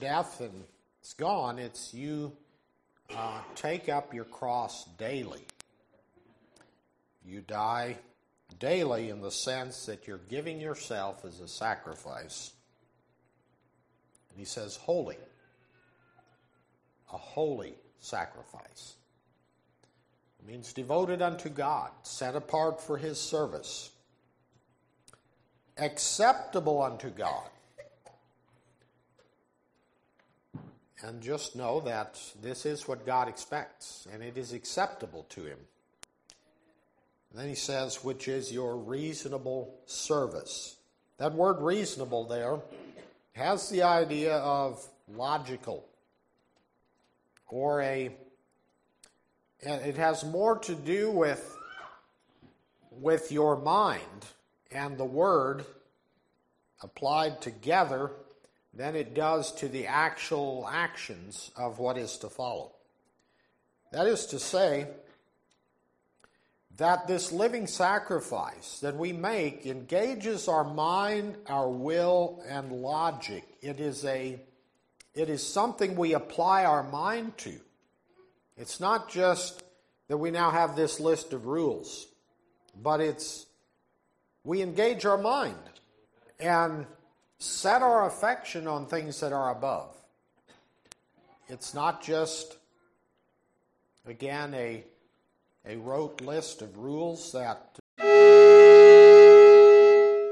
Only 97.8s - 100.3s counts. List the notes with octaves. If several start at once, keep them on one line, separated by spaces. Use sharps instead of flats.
G#4 E5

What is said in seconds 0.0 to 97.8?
death and it's gone. It's you uh, take up your cross daily. You die daily in the sense that you're giving yourself as a sacrifice. And he says, holy. A holy sacrifice means devoted unto God, set apart for his service, acceptable unto God. And just know that this is what God expects, and it is acceptable to him. And then he says, which is your reasonable service. That word reasonable there has the idea of logical or a and it has more to do with, with your mind and the word applied together than it does to the actual actions of what is to follow. That is to say, that this living sacrifice that we make engages our mind, our will, and logic. It is a it is something we apply our mind to. It's not just that we now have this list of rules, but it's we engage our mind and set our affection on things that are above. It's not just, again, a, a rote list of rules that